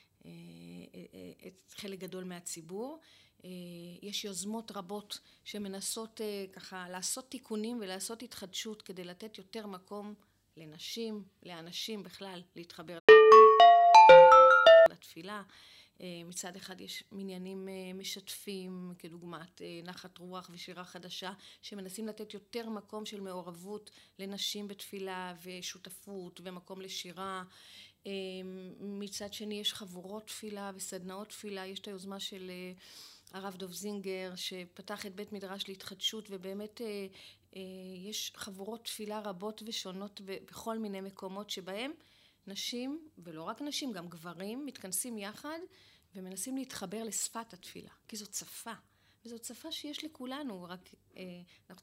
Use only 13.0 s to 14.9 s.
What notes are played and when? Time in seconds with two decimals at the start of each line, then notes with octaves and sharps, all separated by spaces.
13.09 A4
13.32 C#6
13.60 F5
13.95 A5
14.09 C5
14.32 E6
14.51 F6
14.67 E5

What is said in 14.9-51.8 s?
לתפילה. אה, מצד אחד יש מניינים אה, משתפים, כדוגמת אה, נחת רוח ושירה חדשה, שמנסים לתת יותר מקום של מעורבות לנשים בתפילה ושותפות ומקום לשירה. מצד שני יש חבורות תפילה וסדנאות תפילה, יש את היוזמה של הרב דוב זינגר, שפתח את בית מדרש להתחדשות, ובאמת יש חבורות תפילה רבות ושונות בכל מיני מקומות שבהם נשים, ולא רק נשים, גם גברים, מתכנסים יחד ומנסים להתחבר לשפת התפילה, כי זאת שפה. וזאת שפה שיש לכולנו, רק אה, אנחנו